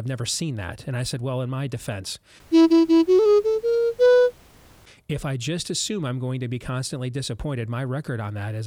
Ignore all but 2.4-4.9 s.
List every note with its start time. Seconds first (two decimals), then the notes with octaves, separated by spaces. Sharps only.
2.52 E4
2.70 E4
2.88 E4
3.07 F#4
3.19 A4
3.25 G#4
3.44 A4
3.63 A#4
3.99 B4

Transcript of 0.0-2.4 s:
I've never seen that. And I said, well, in my defense,